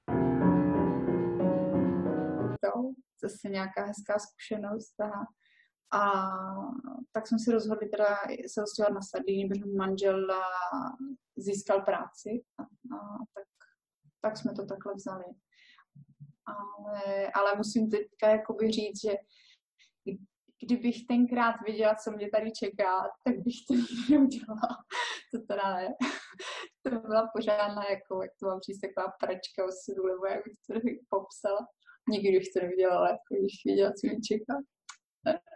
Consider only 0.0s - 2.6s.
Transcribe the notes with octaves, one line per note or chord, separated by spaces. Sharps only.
D2 C3 F3 A#3
F1 F2 D3 F#3 A3
C#2 C3 E3 G3
A#2 F3 G#3
G2 D#3 F#3 A#3 C#4
G#1 F#2 C#3 F3
F#2 D#3 F#3 B3 D#4
B2 G#3